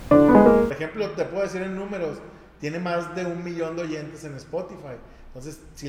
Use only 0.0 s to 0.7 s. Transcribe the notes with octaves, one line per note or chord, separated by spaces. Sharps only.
D3 D4
B3
G#3
A#3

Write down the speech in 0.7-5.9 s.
ejemplo, te puedo decir en números, tiene más de un millón de oyentes en Spotify. Entonces, sí